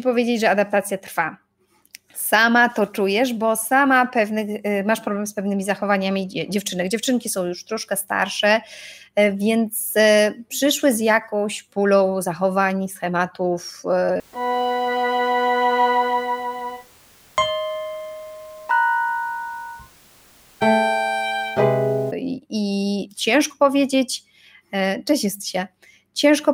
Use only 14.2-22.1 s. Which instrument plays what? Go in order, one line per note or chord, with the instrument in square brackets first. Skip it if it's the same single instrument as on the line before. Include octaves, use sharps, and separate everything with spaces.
[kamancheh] B3 B5
[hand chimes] D#5 [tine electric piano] C6
[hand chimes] A#5 B5 F#6
[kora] A3 [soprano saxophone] G5
[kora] C3 G#3 B4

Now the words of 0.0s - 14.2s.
powiedzieć, że adaptacja trwa. Sama to czujesz, bo sama pewnych, y, masz problem z pewnymi zachowaniami dziewczynek. Dziewczynki są już troszkę starsze, y, więc przyszły z jakąś pulą zachowań, schematów